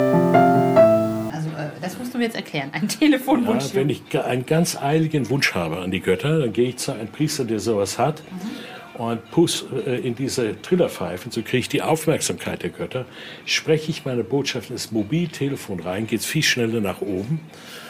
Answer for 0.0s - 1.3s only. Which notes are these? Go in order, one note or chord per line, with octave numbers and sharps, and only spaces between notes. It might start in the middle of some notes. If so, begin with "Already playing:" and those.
Already playing: C3 D5
F3
C3 F5
C3
A2 E5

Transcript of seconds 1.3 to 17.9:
Also, äh, das musst du mir jetzt erklären. Ein Telefonwunsch. Ja, wenn ich einen ganz eiligen Wunsch habe an die Götter, dann gehe ich zu einem Priester, der sowas hat. Mhm. Und pust äh, in diese Trillerpfeifen, so kriege ich die Aufmerksamkeit der Götter. Spreche ich meine Botschaft ins Mobiltelefon rein, geht es viel schneller nach oben.